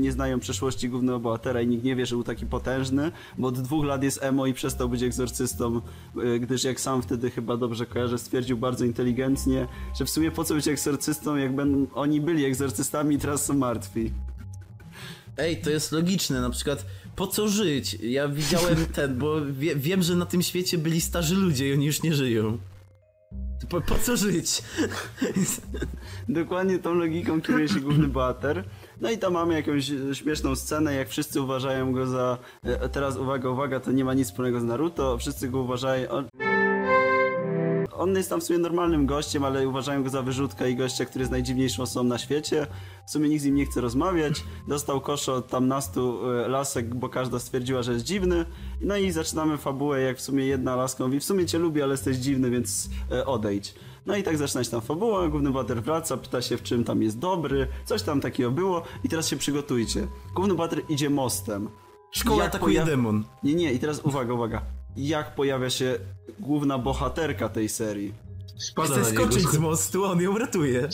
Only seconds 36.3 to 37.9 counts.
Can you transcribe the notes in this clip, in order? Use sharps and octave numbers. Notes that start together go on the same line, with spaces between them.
C3 G3 A4
C5
C3 E3 G3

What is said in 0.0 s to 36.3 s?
nie znają przeszłości głównego bohatera i nikt nie wie, że był taki potężny, bo od dwóch lat jest emo i przestał być egzorcystą, e, gdyż jak sam wtedy chyba dobrze kojarzę, stwierdził bardzo inteligentnie, że w sumie po co być egzorcystą, jak będą, oni byli egzorcystami i teraz są martwi. Ej, to jest logiczne, na przykład po co żyć? Ja widziałem ten, bo wie, wiem, że na tym świecie byli starzy ludzie i oni już nie żyją. Po, po co żyć? Dokładnie tą logiką kieruje się główny bohater. No i tam mamy jakąś e, śmieszną scenę, jak wszyscy uważają go za... e, Teraz uwaga, uwaga, to nie ma nic wspólnego z Naruto. Wszyscy go uważają... On,